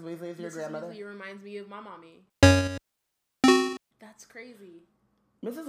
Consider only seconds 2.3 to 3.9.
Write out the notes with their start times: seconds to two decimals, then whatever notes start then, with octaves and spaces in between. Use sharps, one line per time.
2.43 F#2 C#4 C#5
3.44 C4 F#4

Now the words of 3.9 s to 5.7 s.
That's crazy. Mrs.